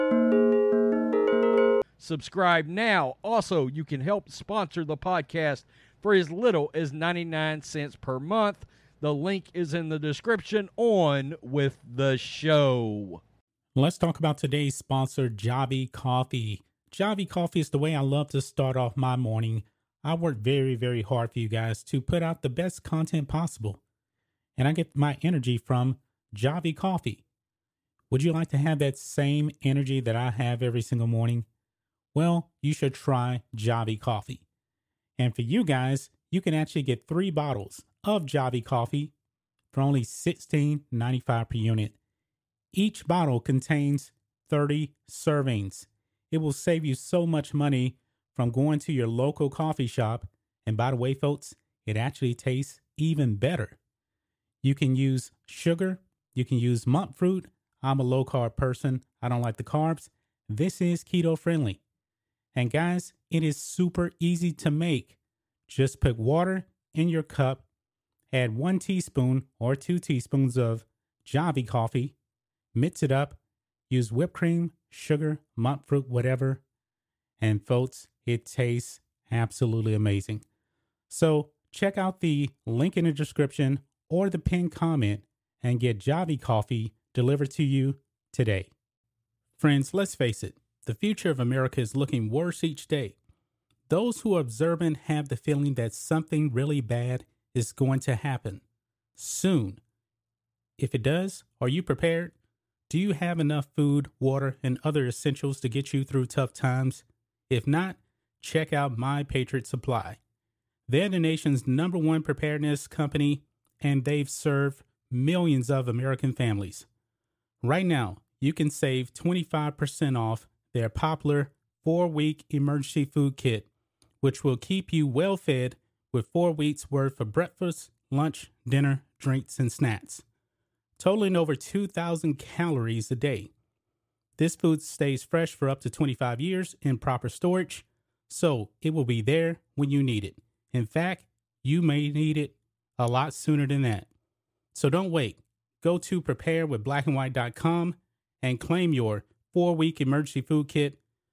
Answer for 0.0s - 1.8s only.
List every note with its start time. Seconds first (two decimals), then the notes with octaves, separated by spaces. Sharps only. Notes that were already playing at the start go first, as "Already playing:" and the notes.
Already playing: D#4 C5
0.11 A#3
0.32 G#4
0.52 G#4
0.72 A#3
0.92 D#4
1.13 G#4 A#4
1.27 C5
1.32 A#3
1.43 A#4
1.53 G#4 C5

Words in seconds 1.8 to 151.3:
Subscribe now. Also, you can help sponsor the podcast for as little as 99 cents per month. The link is in the description on with the show. Let's talk about today's sponsor, Javy Coffee. Javy Coffee is the way I love to start off my morning. I work very, very hard for you guys to put out the best content possible. And I get my energy from Javy Coffee. Would you like to have that same energy that I have every single morning? Well, you should try Javy Coffee. And for you guys, you can actually get three bottles of Javy Coffee for only $16.95 per unit. Each bottle contains 30 servings. It will save you so much money from going to your local coffee shop. And by the way, folks, it actually tastes even better. You can use sugar, you can use monk fruit. I'm a low carb person, I don't like the carbs. This is keto friendly. And guys, it is super easy to make. Just put water in your cup, add one teaspoon or two teaspoons of Javy coffee, mix it up, use whipped cream, sugar, monk fruit, whatever. And folks, it tastes absolutely amazing. So check out the link in the description or the pinned comment and get Javy coffee delivered to you today. Friends, let's face it, the future of America is looking worse each day. Those who are observant have the feeling that something really bad is going to happen soon. If it does, are you prepared? Do you have enough food, water, and other essentials to get you through tough times? If not, check out My Patriot Supply. They're the nation's number one preparedness company, and they've served millions of American families. Right now, you can save 25% off their popular four week emergency food kit, which will keep you well fed with four weeks worth of breakfast, lunch, dinner, drinks, and snacks, totaling over 2,000 calories a day. This food stays fresh for up to 25 years in proper storage, so it will be there when you need it. In fact, you may need it a lot sooner than that. So don't wait. Go to preparewithblackandwhite.com and claim your four week emergency food kit.